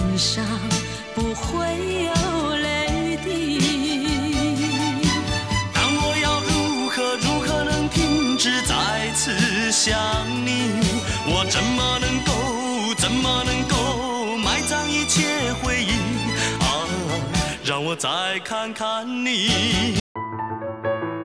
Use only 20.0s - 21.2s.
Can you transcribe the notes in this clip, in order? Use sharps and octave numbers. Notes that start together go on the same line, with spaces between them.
A2 B5
A2
A5
A2
C#5
A2
A2 C#5
E3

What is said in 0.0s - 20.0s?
上不会有泪滴。但我要如何如何能停止再次想你？我怎么能够怎么能够埋葬一切回忆？让我再看看你，